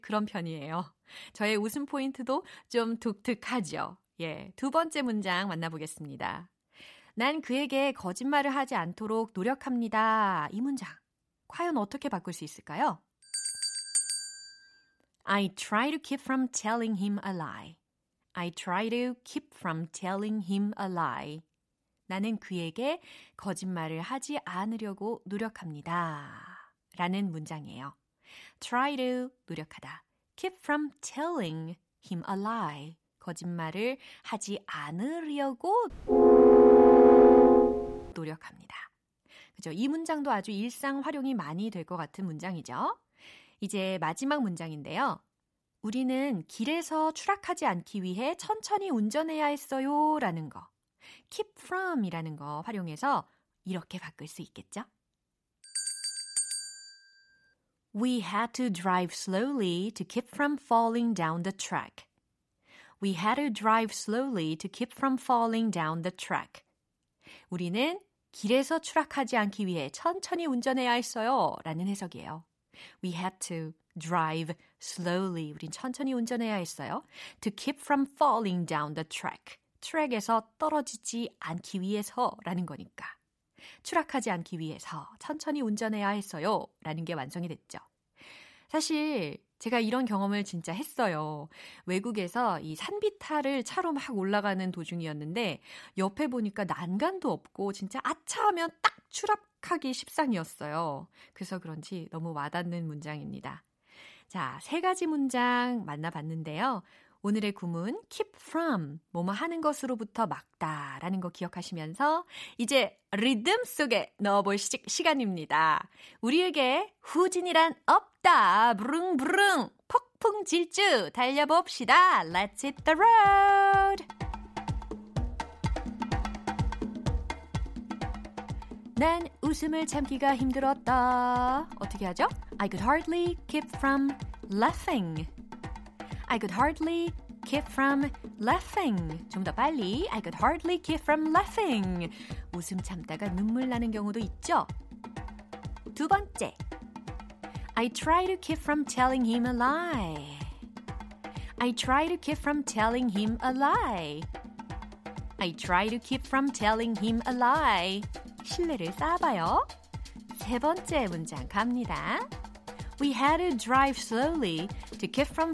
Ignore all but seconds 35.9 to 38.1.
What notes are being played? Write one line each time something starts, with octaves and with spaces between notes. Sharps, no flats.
B3 C4 F4 G#4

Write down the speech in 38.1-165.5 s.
노력합니다. 그죠? 이 문장도 아주 일상 활용이 많이 될것 같은 문장이죠. 이제 마지막 문장인데요. 우리는 길에서 추락하지 않기 위해 천천히 운전해야 했어요. 라는 거. keep from 이라는 거 활용해서 이렇게 바꿀 수 있겠죠? We had to drive slowly to keep from falling down the track. We had to drive slowly to keep from falling down the track. 우리는 길에서 추락하지 않기 위해 천천히 운전해야 했어요. 라는 해석이에요. We had to drive slowly. 우린 천천히 운전해야 했어요. To keep from falling down the track. 트랙에서 떨어지지 않기 위해서 라는 거니까. 추락하지 않기 위해서 천천히 운전해야 했어요. 라는 게 완성이 됐죠. 사실 제가 이런 경험을 진짜 했어요. 외국에서 이 산비탈을 차로 막 올라가는 도중이었는데 옆에 보니까 난간도 없고 진짜 아차하면 딱 추락하기 십상이었어요. 그래서 그런지 너무 와닿는 문장입니다. 자, 세 가지 문장 만나봤는데요. 오늘의 구문 keep from 뭐뭐 하는 것으로부터 막다 라는 거 기억하시면서 이제 리듬 속에 넣어볼 시, 시간입니다. 우리에게 후진이란 없다. 부릉부릉 폭풍 질주 달려봅시다. Let's hit the road. 난 웃음을 참기가 힘들었다. 어떻게 하죠? I could hardly keep from laughing. I could hardly keep from laughing. 좀더 빨리. I could hardly keep from laughing. 웃음 참다가 눈물 나는 경우도 있죠. 두 번째. I try to keep from telling him a lie. I try to keep from telling him a lie. I try to keep from telling him a lie. 신뢰를 쌓아봐요. 세 번째 문장 갑니다. We had to drive slowly to keep from